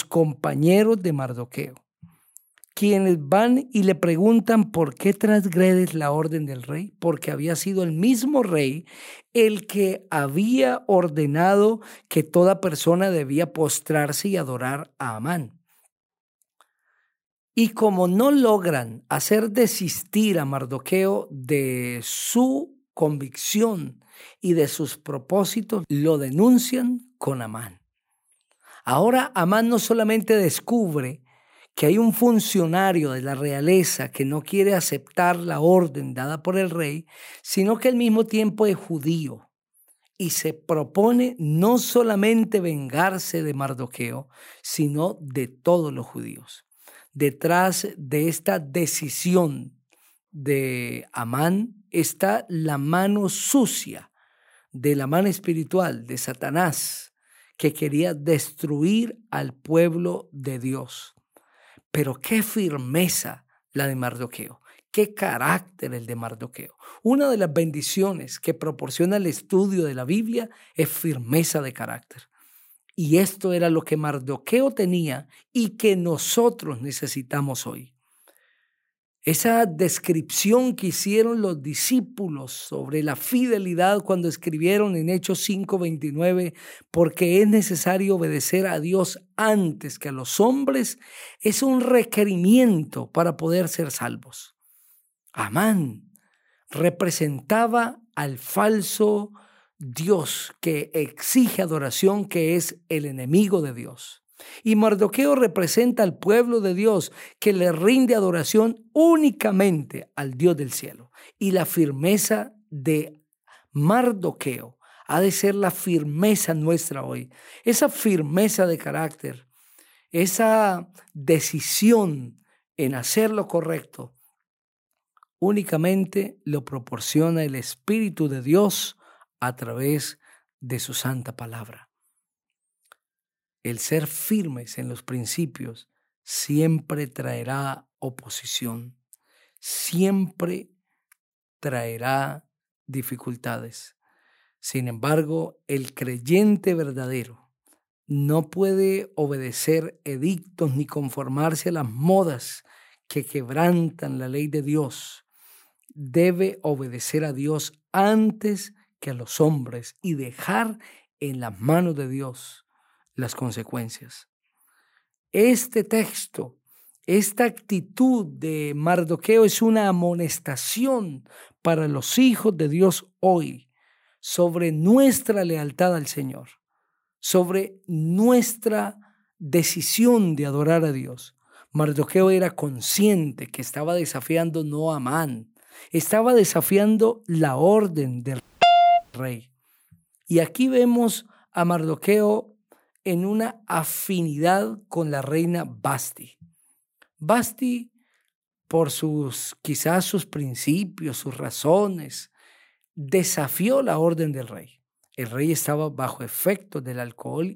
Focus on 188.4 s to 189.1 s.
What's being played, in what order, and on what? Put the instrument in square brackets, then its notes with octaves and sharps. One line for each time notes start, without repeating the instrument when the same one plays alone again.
[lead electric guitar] F5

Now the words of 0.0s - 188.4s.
compañeros de Mardoqueo quienes van y le preguntan por qué transgredes la orden del rey, porque había sido el mismo rey el que había ordenado que toda persona debía postrarse y adorar a Amán. Y como no logran hacer desistir a Mardoqueo de su convicción y de sus propósitos, lo denuncian con Amán. Ahora Amán no solamente descubre que hay un funcionario de la realeza que no quiere aceptar la orden dada por el rey, sino que al mismo tiempo es judío y se propone no solamente vengarse de Mardoqueo, sino de todos los judíos. Detrás de esta decisión de Amán está la mano sucia de la mano espiritual de Satanás, que quería destruir al pueblo de Dios. Pero qué firmeza la de Mardoqueo, qué carácter el de Mardoqueo. Una de las bendiciones que proporciona el estudio de la Biblia es firmeza de carácter. Y esto era lo que Mardoqueo tenía y que nosotros necesitamos hoy. Esa descripción que hicieron los discípulos sobre la fidelidad cuando escribieron en Hechos 5:29, porque es necesario obedecer a Dios antes que a los hombres, es un requerimiento para poder ser salvos. Amán representaba al falso Dios que exige adoración, que es el enemigo de Dios. Y Mardoqueo representa al pueblo de Dios que le rinde adoración únicamente al Dios del cielo. Y la firmeza de Mardoqueo ha de ser la firmeza nuestra hoy. Esa firmeza de carácter, esa decisión en hacer lo correcto, únicamente lo proporciona el Espíritu de Dios a través de su santa palabra el ser firmes en los principios siempre traerá oposición, siempre traerá dificultades. Sin embargo, el creyente verdadero no puede obedecer edictos ni conformarse a las modas que quebrantan la ley de Dios debe obedecer a Dios antes que a los hombres y dejar en las manos de Dios las consecuencias. Este texto, esta actitud de Mardoqueo es una amonestación para los hijos de Dios hoy sobre nuestra lealtad al Señor, sobre nuestra decisión de adorar a Dios. Mardoqueo era consciente que estaba desafiando no a Amán, estaba desafiando la orden del